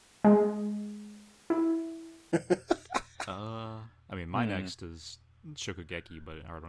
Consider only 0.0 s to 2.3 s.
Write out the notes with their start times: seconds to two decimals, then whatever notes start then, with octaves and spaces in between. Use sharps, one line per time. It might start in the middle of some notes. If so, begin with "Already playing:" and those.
0.24 G#3
1.50 E4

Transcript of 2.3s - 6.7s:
Uh, I mean, my Hmm. next is Shokugeki, but I don't know.